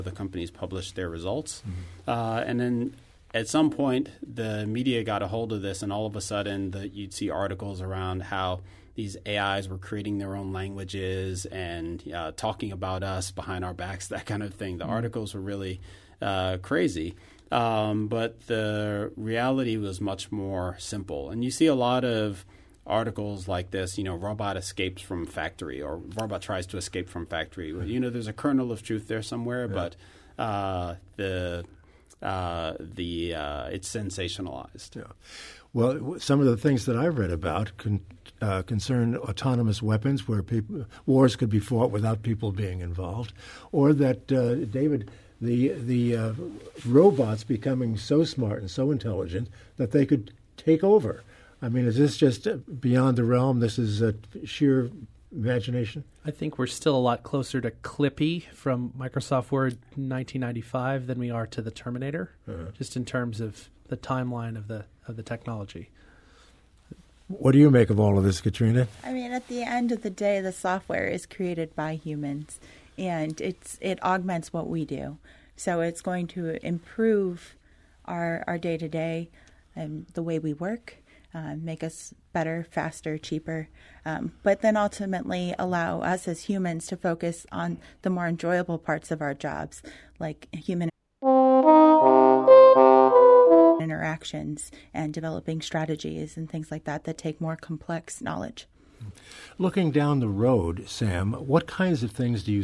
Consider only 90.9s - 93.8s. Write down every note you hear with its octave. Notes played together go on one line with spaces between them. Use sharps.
C4
D#4
C3
C5
C3
B4
E4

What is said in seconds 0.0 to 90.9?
of the companies publish their results. Mm-hmm. Uh, and then at some point, the media got a hold of this, and all of a sudden, the, you'd see articles around how these AIs were creating their own languages and uh, talking about us behind our backs, that kind of thing. The mm-hmm. articles were really uh, crazy. Um, but the reality was much more simple. And you see a lot of articles like this, you know, robot escapes from factory or robot tries to escape from factory. You know, there's a kernel of truth there somewhere, yeah. but uh, the uh, the uh, it's sensationalized. Yeah. Well, some of the things that I've read about con- uh, concern autonomous weapons, where people, wars could be fought without people being involved, or that uh, David the the uh, robots becoming so smart and so intelligent that they could take over. I mean, is this just beyond the realm? This is a sheer imagination? I think we're still a lot closer to Clippy from Microsoft Word 1995 than we are to the Terminator, uh-huh. just in terms of the timeline of the of the technology. What do you make of all of this, Katrina? I mean, at the end of the day, the software is created by humans, and it's it augments what we do. So it's going to improve our our day to day and the way we work, uh, make us better, faster, cheaper, um, but then ultimately allow us as humans to focus on the more enjoyable parts of our jobs, like human